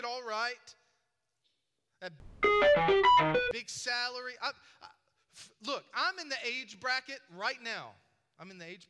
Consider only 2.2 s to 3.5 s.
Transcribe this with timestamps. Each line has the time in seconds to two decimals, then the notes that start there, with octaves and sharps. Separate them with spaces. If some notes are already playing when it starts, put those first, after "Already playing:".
2.44 G#4
2.62 D5
2.76 E3
2.88 G4
3.05 B5
3.17 D#3
3.35 B4